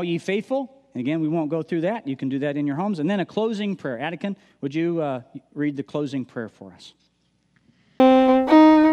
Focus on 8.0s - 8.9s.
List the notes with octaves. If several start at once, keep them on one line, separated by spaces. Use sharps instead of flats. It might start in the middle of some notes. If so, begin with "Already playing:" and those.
Already playing: C4
D#4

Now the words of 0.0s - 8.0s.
Ye Faithful. And again, we won't go through that. You can do that in your homes. And then a closing prayer. Attican, would you uh, read the closing prayer for us?